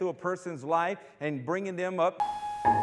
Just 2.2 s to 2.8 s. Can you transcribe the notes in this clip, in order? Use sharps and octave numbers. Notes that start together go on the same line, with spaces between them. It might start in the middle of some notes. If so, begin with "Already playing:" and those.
Already playing: G#5
G#5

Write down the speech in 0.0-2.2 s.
through a person's life and bringing them up